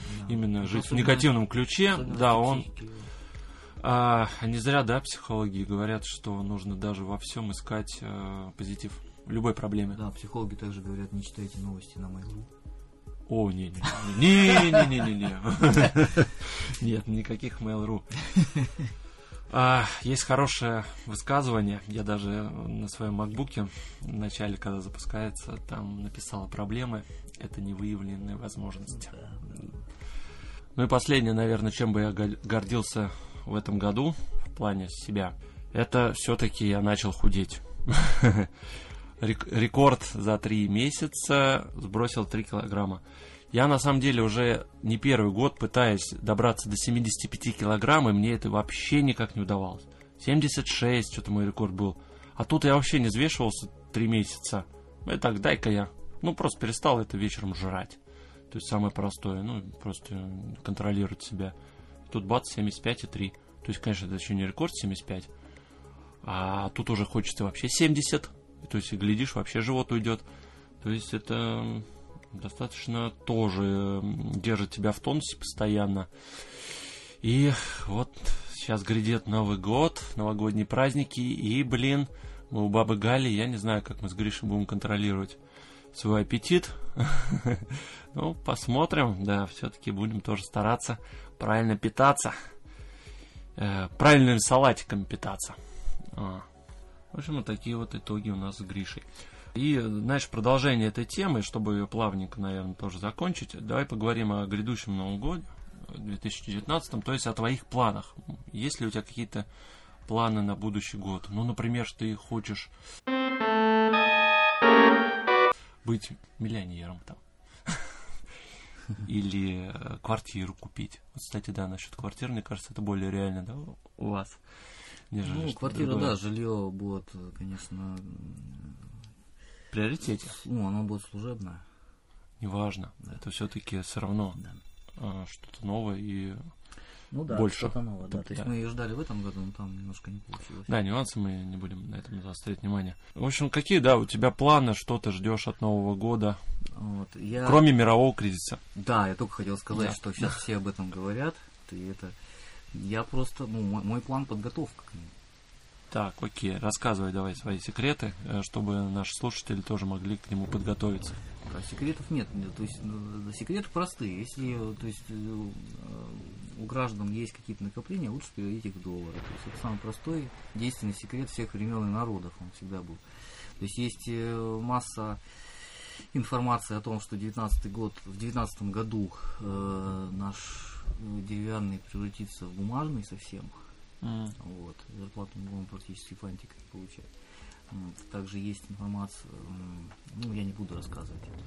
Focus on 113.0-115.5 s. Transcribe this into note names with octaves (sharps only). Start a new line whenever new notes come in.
C4
A3
D#5 G#5 A5 D#6
A3 A#3 C#4 G4 G#4 A#4
G5
F#4 B4 D5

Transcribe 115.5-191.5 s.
быть миллионером там. Или э, квартиру купить. Вот, кстати, да, насчет квартиры, мне кажется, это более реально, да, у вас. ну, квартира, другое. да, жилье будет, конечно, приоритете. Ну, оно будет служебное неважно. Да. Это все-таки все равно да. а, что-то новое и ну да, больше. что-то новое, да. То есть да. мы ее ждали в этом году, но там немножко не получилось. Да, нюансы мы не будем на этом заострять внимание. В общем, какие, да, у тебя планы, что ты ждешь от Нового года? Вот, я... Кроме мирового кризиса. Да, я только хотел сказать, да. что сейчас все об этом говорят. И это я просто, ну, мой, мой план подготовка к нему. Так, окей, рассказывай давай свои секреты, э, чтобы наши слушатели тоже могли к нему подготовиться. Да, секретов нет, то есть ну, секреты простые. Если то есть, э, у граждан есть какие-то накопления, лучше переводить их в доллары. То есть это самый простой действенный секрет всех времен и народов, он всегда был. То есть есть э, масса информации о том, что 19 год, в 19 году э, наш деревянный превратится в бумажный совсем, Mm. Вот. Зарплату будем практически фантиками получать. Вот. Также есть информация, ну, я не буду рассказывать.